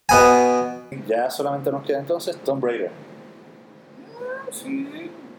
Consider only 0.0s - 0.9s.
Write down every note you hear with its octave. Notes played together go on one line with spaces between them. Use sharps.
B2 B3 G#5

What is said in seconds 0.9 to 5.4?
ya solamente nos queda entonces Tomb Raider. sí,